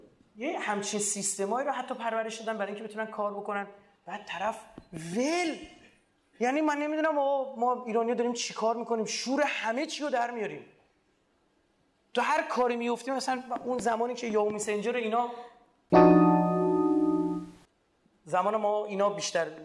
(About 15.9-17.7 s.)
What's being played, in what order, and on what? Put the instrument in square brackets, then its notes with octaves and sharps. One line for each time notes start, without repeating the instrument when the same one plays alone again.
[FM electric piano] F3 D4 D#4 F#4 A5 D#6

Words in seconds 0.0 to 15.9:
یه همچین سیستمایی رو حتی پرورش دادن برای اینکه بتونن کار بکنن. بعد طرف ول یعنی من نمی‌دونم ما, ایرانی داریم چی کار می‌کنیم؟ شور همه چی رو در میاریم. تو هر کاری میفتیم مثلا اون زمانی که یاهو میسنجر اینا